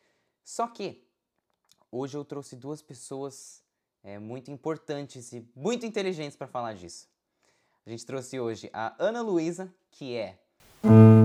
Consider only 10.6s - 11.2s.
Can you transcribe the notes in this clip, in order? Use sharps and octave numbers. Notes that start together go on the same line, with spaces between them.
A2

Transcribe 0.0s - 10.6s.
Só que hoje eu trouxe duas pessoas é, muito importantes e muito inteligentes para falar disso. A gente trouxe hoje a Ana Luísa, que é